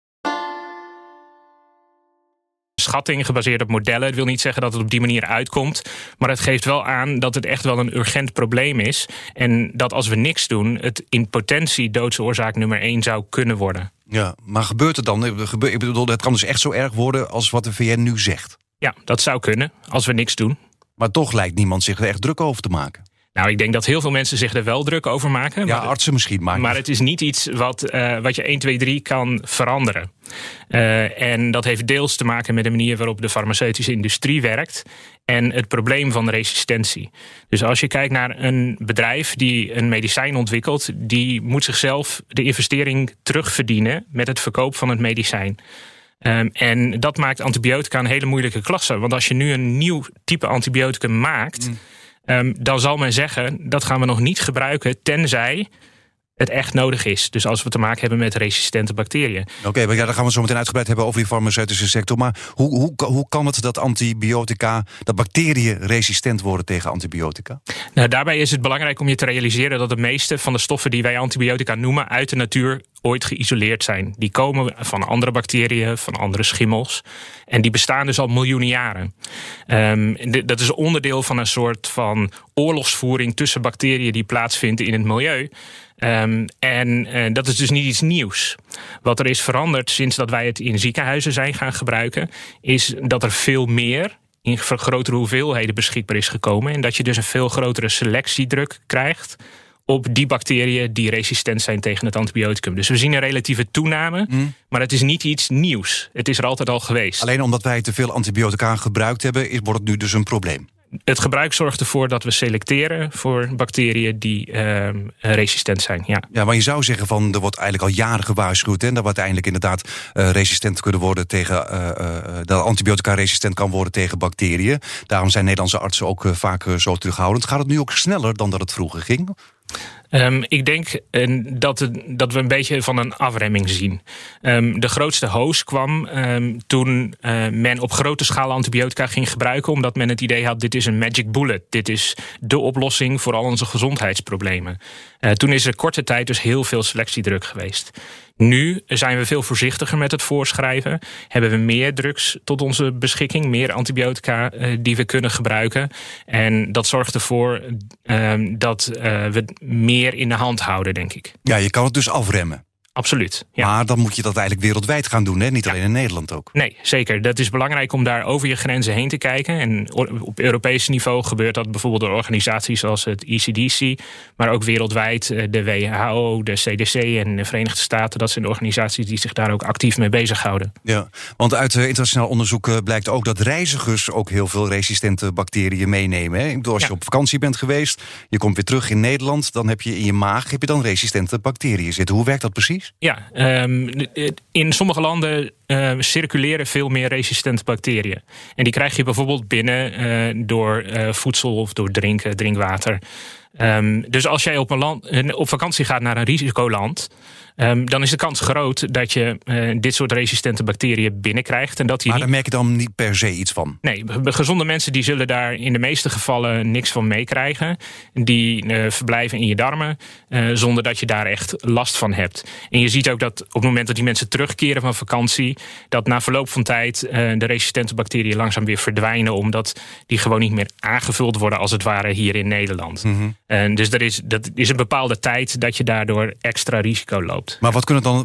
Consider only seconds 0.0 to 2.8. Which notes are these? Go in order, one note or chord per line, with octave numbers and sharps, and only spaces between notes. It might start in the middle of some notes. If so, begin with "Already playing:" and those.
D4 F4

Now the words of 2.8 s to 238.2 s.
schatting gebaseerd op modellen. Het wil niet zeggen dat het op die manier uitkomt. Maar het geeft wel aan dat het echt wel een urgent probleem is. En dat als we niks doen, het in potentie doodsoorzaak nummer 1 zou kunnen worden. Ja, maar gebeurt het dan? Ik bedoel, het kan dus echt zo erg worden als wat de VN nu zegt. Ja, dat zou kunnen als we niks doen. Maar toch lijkt niemand zich er echt druk over te maken. Nou, ik denk dat heel veel mensen zich er wel druk over maken. Ja, maar, artsen misschien, maar, maar het is niet iets wat, eh, wat je 1, 2, 3 kan veranderen. Eh, en dat heeft deels te maken met de manier waarop de farmaceutische industrie werkt. En het probleem van resistentie. Dus als je kijkt naar een bedrijf die een medicijn ontwikkelt, die moet zichzelf de investering terugverdienen met het verkoop van het medicijn. Ehm, en dat maakt antibiotica een hele moeilijke klasse. Want als je nu een nieuw type antibioticum maakt, Ehm, dan zal men zeggen dat gaan we nog niet gebruiken tenzij het echt nodig is. Dus als we te maken hebben met resistente bacteriën. Oké, maar ja, dan gaan we zo meteen uitgebreid hebben over die farmaceutische sector. Maar hoe, hoe, hoe kan het dat antibiotica, dat bacteriën resistent worden tegen antibiotica? Nou, daarbij is het belangrijk om je te realiseren dat de meeste van de stoffen die wij antibiotica noemen uit de natuur ooit geïsoleerd zijn. Die komen van andere bacteriën, van andere schimmels. En die bestaan dus al miljoenen jaren. Ehm, dat is onderdeel van een soort van oorlogsvoering tussen bacteriën die plaatsvindt in het milieu. Ehm, en eh, dat is dus niet iets nieuws. Wat er is veranderd sinds dat wij het in ziekenhuizen zijn gaan gebruiken, is dat er veel meer in grotere hoeveelheden beschikbaar is gekomen. En dat je dus een veel grotere selectiedruk krijgt op die bacteriën die resistent zijn tegen het antibioticum. Dus we zien een relatieve toename, maar het is niet iets nieuws. Het is er altijd al geweest. Alleen omdat wij te veel antibiotica gebruikt hebben, is, wordt het nu dus een probleem. Het gebruik zorgt ervoor dat we selecteren voor bacteriën die ehm, resistent zijn. Ja. ja, maar je zou zeggen van er wordt eigenlijk al jaren gewaarschuwd. En dat we uiteindelijk inderdaad uh, resistent kunnen worden tegen uh, dat antibiotica resistent kan worden tegen bacteriën. Daarom zijn Nederlandse artsen ook vaak zo terughoudend. Gaat het nu ook sneller dan dat het vroeger ging? Um, ik denk dat, het, dat we een beetje van een afremming zien. Um, de grootste hoos kwam um, toen uh, men op grote schaal antibiotica ging gebruiken, omdat men het idee had: dit is een magic bullet. Dit is de oplossing voor al onze gezondheidsproblemen. Uh, toen is er korte tijd dus heel veel selectiedruk geweest. Nu zijn we veel voorzichtiger met het voorschrijven. Hebben we meer drugs tot onze beschikking, meer antibiotica uh, die we kunnen gebruiken. En dat zorgt ervoor uh, dat uh, we meer in de hand houden, denk ik. Ja, je kan het dus afremmen. Absoluut. Ja. Maar dan moet je dat eigenlijk wereldwijd gaan doen, hè? niet alleen in Nederland ook. Nee, zeker. Dat is belangrijk om daar over je grenzen heen te kijken. En op Europees niveau gebeurt dat bijvoorbeeld door organisaties zoals het ECDC, maar ook wereldwijd eh, de WHO, de CDC en de Verenigde Staten. Dat zijn de organisaties die zich daar ook actief mee bezighouden. Ja, want uit eh, internationaal onderzoek eh, blijkt ook dat reizigers ook heel veel resistente bacteriën meenemen. Hè? Als je ja. op vakantie bent geweest, je komt weer terug in Nederland, dan heb je in je maag heb je dan resistente bacteriën zitten. Hoe werkt dat precies? Ja, um, in sommige landen uh, circuleren veel meer resistente bacteriën. En die krijg je bijvoorbeeld binnen uh, door uh, voedsel of door drinken, drinkwater. Um, dus als jij op, een land, op vakantie gaat naar een risicoland, um, dan is de kans groot dat je uh, dit soort resistente bacteriën binnenkrijgt. En dat die maar daar merk je dan niet per se iets van? Nee, gezonde mensen die zullen daar in de meeste gevallen niks van meekrijgen. Die uh, verblijven in je darmen uh, zonder dat je daar echt last van hebt. En je ziet ook dat op het moment dat die mensen terugkeren van vakantie, dat na verloop van tijd de resistente bacteriën langzaam weer verdwijnen, omdat die gewoon niet meer aangevuld worden als het ware hier in Nederland. Mm -hmm. En dus is, dat is een bepaalde tijd dat je daardoor extra risico loopt. Maar wat, kunnen dan,